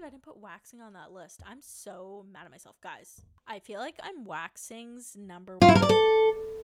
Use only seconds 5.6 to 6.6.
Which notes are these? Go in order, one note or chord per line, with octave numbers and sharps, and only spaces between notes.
F4
E4
A#4
D5
A4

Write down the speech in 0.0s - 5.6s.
I didn't put waxing on that list. I'm so mad at myself, guys. I feel like I'm waxing's number